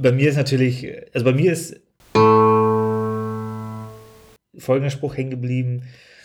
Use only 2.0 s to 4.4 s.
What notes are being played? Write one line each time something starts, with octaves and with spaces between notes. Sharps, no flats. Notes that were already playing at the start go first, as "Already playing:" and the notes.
A2 A3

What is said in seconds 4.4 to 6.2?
folgender Spruch hängen geblieben.